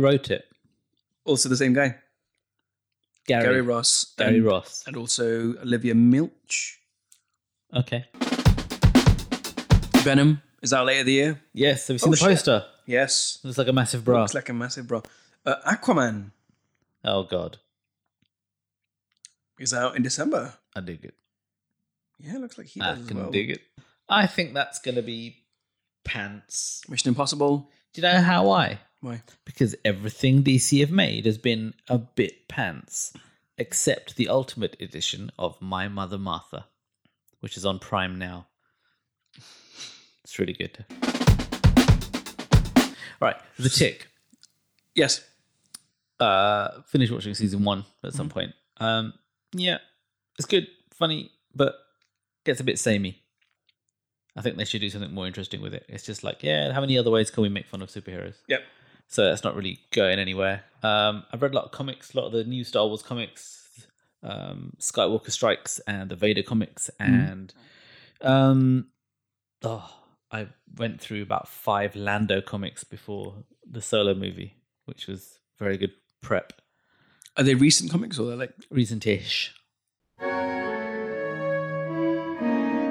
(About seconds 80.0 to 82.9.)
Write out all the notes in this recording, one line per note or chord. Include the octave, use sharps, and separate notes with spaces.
C4 F#4 A#4 C#5
A3 A4
D#3 C#5
E4 C#5
A3 A#3 C#4 D#4 D#5